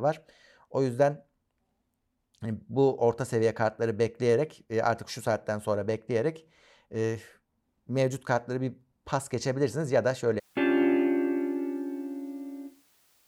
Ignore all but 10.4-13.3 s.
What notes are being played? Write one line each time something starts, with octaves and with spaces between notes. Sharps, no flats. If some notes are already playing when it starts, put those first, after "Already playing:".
C#4 D4 F4 G4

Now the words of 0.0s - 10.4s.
var. O yüzden bu orta seviye kartları bekleyerek e, artık şu saatten sonra bekleyerek e, mevcut kartları bir pas geçebilirsiniz ya da şöyle